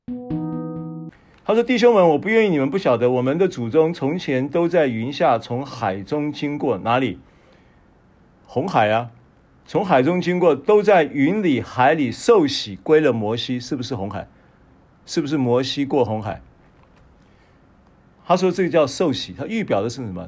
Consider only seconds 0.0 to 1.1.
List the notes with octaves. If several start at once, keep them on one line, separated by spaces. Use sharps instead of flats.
B3
E3 D#4
B3
E3